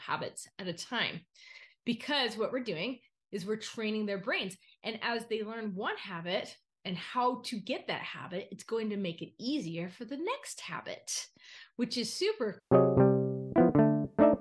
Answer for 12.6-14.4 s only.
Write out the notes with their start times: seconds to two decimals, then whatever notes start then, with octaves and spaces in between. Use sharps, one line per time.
12.71 C3 F#3 G#4 C#5 D#5
12.97 C3 G3
13.56 F3 B3 E4
13.75 D3 A3
14.19 A3 D4 D#4 D5 E5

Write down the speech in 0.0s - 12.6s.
habits at a time. Because what we're doing is we're training their brains. And as they learn one habit and how to get that habit, it's going to make it easier for the next habit, which is super